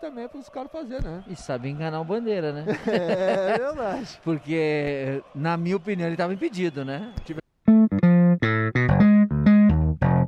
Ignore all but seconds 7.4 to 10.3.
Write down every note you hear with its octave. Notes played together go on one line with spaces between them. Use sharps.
A3
G2
F3
A2
B2
F#1
G#3
D2
G#3
D#2
F1